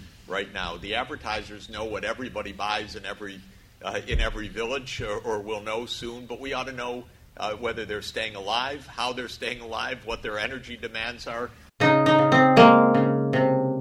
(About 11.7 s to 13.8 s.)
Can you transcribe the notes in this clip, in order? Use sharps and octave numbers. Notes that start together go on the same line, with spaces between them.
C#3 D#4
D#4
C#3
C4
G#3 A#3
C#3
C3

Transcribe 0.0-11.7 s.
right now. The advertisers know what everybody buys in every uh, in every village, or, or, will know soon. But we ought to know uh, whether they're staying alive, how they're staying alive, what their energy demands are.